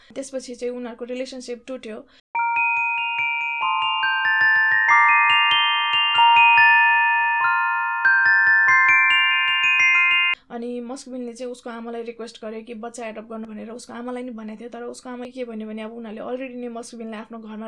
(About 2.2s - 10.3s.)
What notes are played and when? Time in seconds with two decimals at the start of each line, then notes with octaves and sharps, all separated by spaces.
2.35 A#5 F6 D7
2.56 D#7
2.77 D#7
2.98 F7
3.19 D7
3.41 D#7
3.61 A5 C6 D#6 F7
3.82 F7
4.03 G6
4.25 A6
4.41 A6
4.56 A6
4.72 A#6
4.88 A#5 D6 F6 C7
5.09 D#7
5.30 F7
5.51 G7
5.93 F7
6.14 A#5 F6 F7
6.36 D#7
6.58 A6
7.41 C6 F6
8.05 G6
8.26 A6
8.47 A6
8.68 C6 G6 C7
8.89 D7
9.10 F7
9.31 D#7
9.48 F7
9.63 D#7
9.80 C7
9.94 C6 F6 D#7
10.11 F7